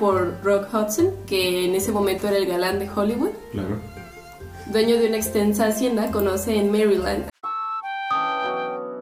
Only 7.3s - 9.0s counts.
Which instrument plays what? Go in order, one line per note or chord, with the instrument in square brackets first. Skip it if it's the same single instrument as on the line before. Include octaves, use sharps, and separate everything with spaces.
[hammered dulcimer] A5 C#6 [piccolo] E6
[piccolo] G5
[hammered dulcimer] E3 C#4 D4 [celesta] D#6
[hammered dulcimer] B2 F#3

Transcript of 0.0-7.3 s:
por Rock Hudson, que en ese momento era el galán de Hollywood, Claro. dueño de una extensa hacienda, conoce en Maryland